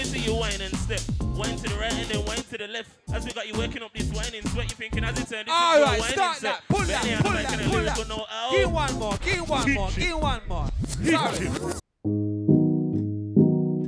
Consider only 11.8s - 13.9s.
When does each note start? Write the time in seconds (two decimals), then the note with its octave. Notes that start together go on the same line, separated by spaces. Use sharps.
12.05 G#2
12.48 D#3 F#3 B3 D#4
12.92 G#2
13.36 D#3 F#3 B3 D#4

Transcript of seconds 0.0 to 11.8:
me see you whine and step. Wine to the right and then wine to the left. As we got you waking up this whining sweat, you thinking as it turn this All right, start that. Pull that, pull that, pull that. know-how. Give one more, give one more, give one more. Sorry,